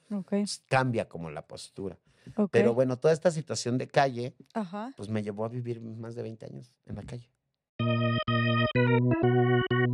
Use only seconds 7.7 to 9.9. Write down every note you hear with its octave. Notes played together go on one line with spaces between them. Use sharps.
A#2 D#5
A#2 D#5
B2 B4
A#4
E4
B2 F#4
B2 F#4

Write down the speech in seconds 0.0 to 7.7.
ok. Pues, cambia como la postura. ok. Pero bueno, toda esta situación de calle, Ajá. pues me llevó a vivir más de 20 años en la calle.